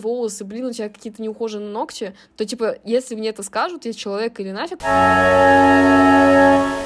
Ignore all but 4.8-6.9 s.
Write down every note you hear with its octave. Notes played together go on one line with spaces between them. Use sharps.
F#2 C#4 A4 E5 G#5 A#5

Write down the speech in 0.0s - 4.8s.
волосы, блин, у тебя какие-то неухоженные ногти, то, типа, если мне это скажут, я человека или нафиг